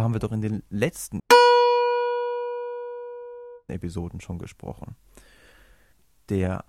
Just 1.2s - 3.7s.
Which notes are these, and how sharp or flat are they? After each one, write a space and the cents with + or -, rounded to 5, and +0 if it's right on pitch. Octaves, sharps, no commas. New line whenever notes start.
B4 -35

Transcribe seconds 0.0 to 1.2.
haben wir doch in den letzten